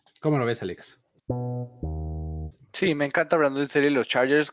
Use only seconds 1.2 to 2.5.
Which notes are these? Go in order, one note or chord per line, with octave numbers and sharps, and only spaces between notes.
B2
D#2